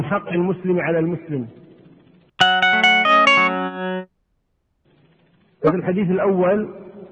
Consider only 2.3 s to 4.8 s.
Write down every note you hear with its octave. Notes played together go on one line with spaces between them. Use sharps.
F#3 F#5
F#5
A3
F#5
C#4 D#5
C#5
F#3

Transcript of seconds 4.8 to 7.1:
وفي الحديث الأول